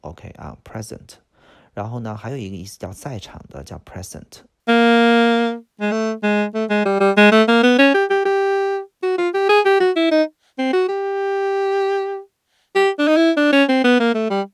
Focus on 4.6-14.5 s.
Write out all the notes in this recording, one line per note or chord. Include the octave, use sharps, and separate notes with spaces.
A#3
G#3
A3
G#3
A3
G#3
G3
G3
G#3
A3
A#3
B3
C#4
G4
G4
G4
F#4
F4
G4
G#4
G4
F#4
E4
D#4
C4
F#4
G4
G4
D4
D#4
E4
D4
C#4
C4
B3
A#3
A3
G3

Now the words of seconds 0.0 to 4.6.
OK 啊，present。然后呢，还有一个意思叫在场的，叫 present；